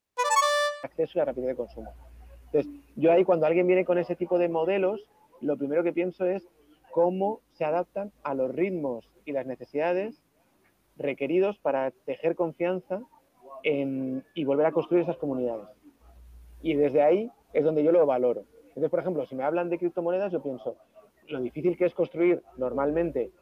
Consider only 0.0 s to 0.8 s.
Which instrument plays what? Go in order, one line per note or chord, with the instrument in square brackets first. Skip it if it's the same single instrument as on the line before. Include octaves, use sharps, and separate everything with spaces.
[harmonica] B4
D5
A5
C#6
D5